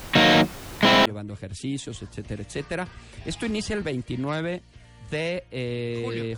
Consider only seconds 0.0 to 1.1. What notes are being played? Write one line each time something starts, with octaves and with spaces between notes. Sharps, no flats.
D#3 F#3 A#3 D#4
G#3 C4 E4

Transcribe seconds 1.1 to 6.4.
llevando ejercicios, etcétera, etcétera. Esto inicia el 29 de eh, Julio.